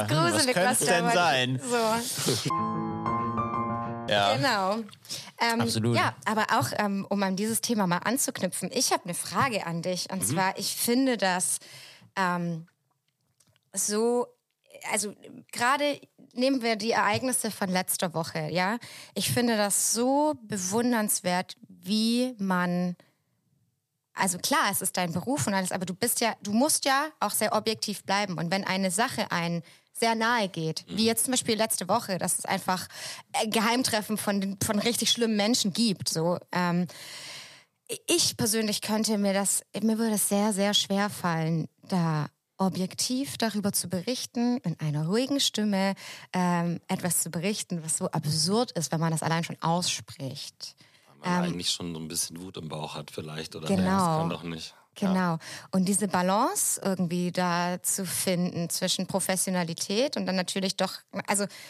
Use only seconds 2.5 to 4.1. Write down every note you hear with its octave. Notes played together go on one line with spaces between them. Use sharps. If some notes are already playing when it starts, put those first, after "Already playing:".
Already playing: E3 C6
A2
E3
A2
A#2 C6
A#2
A#2 D6
A#2 C6
A#2
A#2